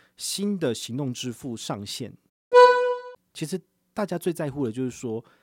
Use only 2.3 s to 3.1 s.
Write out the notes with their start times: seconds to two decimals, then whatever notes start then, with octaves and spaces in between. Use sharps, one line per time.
2.54 B4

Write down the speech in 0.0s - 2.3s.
新的行动支付上线，